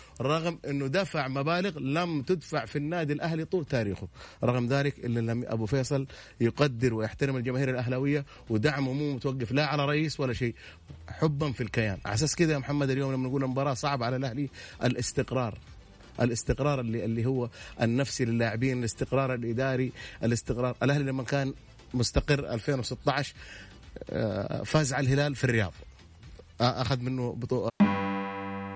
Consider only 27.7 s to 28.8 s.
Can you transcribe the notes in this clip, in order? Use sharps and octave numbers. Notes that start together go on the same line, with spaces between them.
G2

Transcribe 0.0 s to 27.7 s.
رغم إنه دفع مبالغ لم تدفع في النادي الأهلي طول تاريخه. رغم ذلك الا أبو فيصل يقدر ويحترم الجماهير الأهلاوية ودعمه مو متوقف لا على رئيس ولا شيء حبا في الكيان. على أساس كذا يا محمد اليوم لما نقول مباراة صعبة على الأهلي الاستقرار. الاستقرار اللي اللي هو النفسي للاعبين الاستقرار الإداري الاستقرار الأهلي لما كان مستقر 2016 آه، فاز على الهلال في الرياض. آه، أخذ منه بطو...